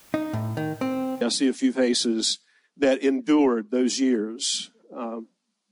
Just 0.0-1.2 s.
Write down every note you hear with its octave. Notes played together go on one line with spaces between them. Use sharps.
D#4
A2
D#3
C4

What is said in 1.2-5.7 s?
I see a few faces that endured those years um,